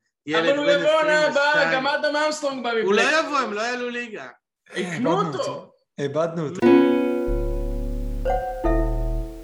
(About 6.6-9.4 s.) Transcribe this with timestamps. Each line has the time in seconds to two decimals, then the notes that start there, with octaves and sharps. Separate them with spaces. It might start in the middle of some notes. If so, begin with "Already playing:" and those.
6.62 B3 C#4 F4
7.27 D1
8.25 C5 C#5 F#5
8.64 D#1 E4 A4 E5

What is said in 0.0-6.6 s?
ילד בן 22. אבל הוא יבוא עונה הבאה, גם אדם אמסטרונג בא מבלקבורן. הוא לא יבוא, הם לא יעלו ליגה. יקנו אותו. איבדנו אותו.